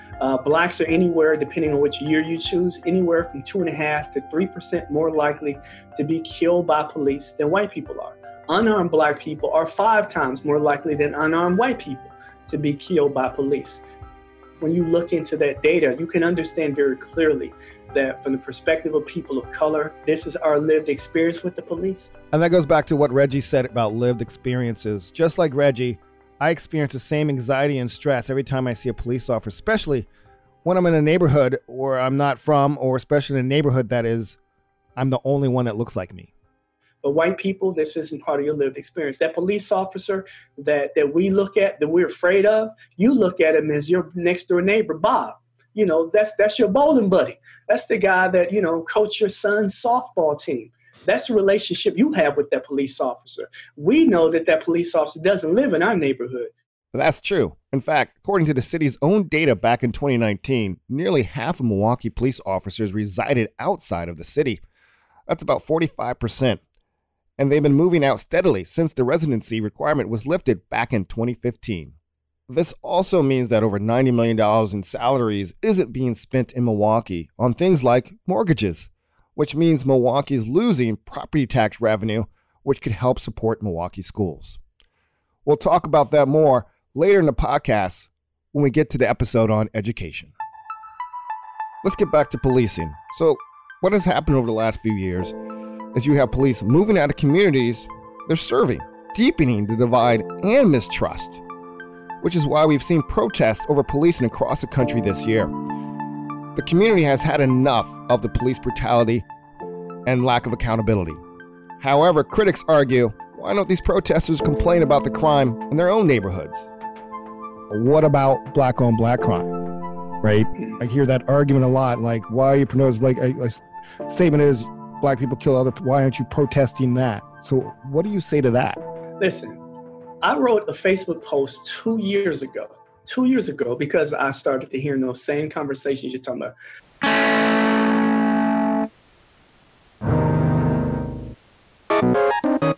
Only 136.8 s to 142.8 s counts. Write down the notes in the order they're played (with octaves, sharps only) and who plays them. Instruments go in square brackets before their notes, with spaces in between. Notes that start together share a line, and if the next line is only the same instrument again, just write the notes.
[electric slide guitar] A3 C#4
[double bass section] A1 E2 A2 C3 D#3
[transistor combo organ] E4 G#4 D#5 A5 C#6 D6
B2 F#3 B3
G#4 C5 C#5 F5
G#5 A#5
C4 D4 D#4
D#3 C#4 C#5 D#6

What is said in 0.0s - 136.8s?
Uh, blacks are anywhere, depending on which year you choose, anywhere from two and a half to three percent more likely to be killed by police than white people are. Unarmed black people are five times more likely than unarmed white people to be killed by police. When you look into that data, you can understand very clearly that from the perspective of people of color, this is our lived experience with the police. And that goes back to what Reggie said about lived experiences. Just like Reggie, I experience the same anxiety and stress every time I see a police officer, especially when I'm in a neighborhood where I'm not from, or especially in a neighborhood that is, I'm the only one that looks like me. But white people, this isn't part of your lived experience. That police officer that, that we look at, that we're afraid of, you look at him as your next door neighbor, Bob. You know, that's that's your bowling buddy. That's the guy that, you know, coach your son's softball team. That's the relationship you have with that police officer. We know that that police officer doesn't live in our neighborhood. That's true. In fact, according to the city's own data back in 2019, nearly half of Milwaukee police officers resided outside of the city. That's about 45%. And they've been moving out steadily since the residency requirement was lifted back in 2015. This also means that over $90 million in salaries isn't being spent in Milwaukee on things like mortgages which means Milwaukee is losing property tax revenue, which could help support Milwaukee schools. We'll talk about that more later in the podcast when we get to the episode on education. Let's get back to policing. So, what has happened over the last few years is you have police moving out of communities they're serving, deepening the divide and mistrust. which is why we've seen protests over policing across the country this year. The community has had enough of the police brutality and lack of accountability. However, critics argue why don't these protesters complain about the crime in their own neighborhoods? What about black on black crime? Right? I hear that argument a lot. Like, why are you promoting? Like, a, a statement is black people kill other. Why aren't you protesting that? So, what do you say to that? Listen, I wrote a Facebook post two years ago. Two years ago, because I started to hear those same conversations you're talking about.